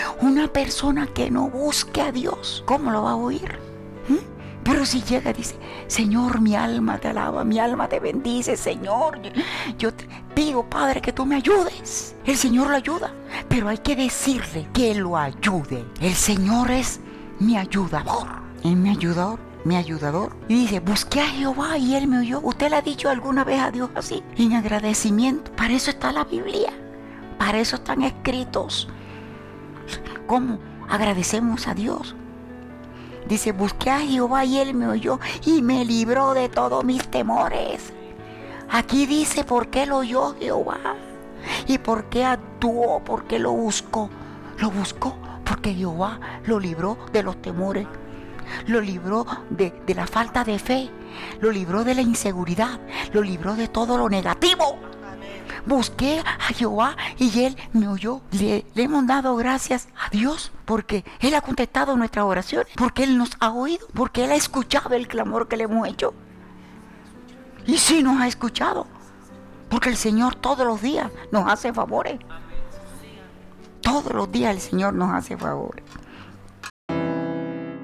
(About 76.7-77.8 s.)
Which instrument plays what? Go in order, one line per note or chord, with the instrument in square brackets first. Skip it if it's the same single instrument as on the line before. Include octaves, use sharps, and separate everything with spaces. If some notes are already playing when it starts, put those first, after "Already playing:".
[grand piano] F2 C3 G3 C#4 [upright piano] E3